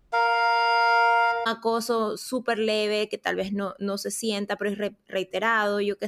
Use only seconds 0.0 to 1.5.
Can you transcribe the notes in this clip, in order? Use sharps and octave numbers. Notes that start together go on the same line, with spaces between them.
A#4 F5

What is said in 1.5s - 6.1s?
acoso súper leve que tal vez no, no, se sienta, pero es reiterado, yo qué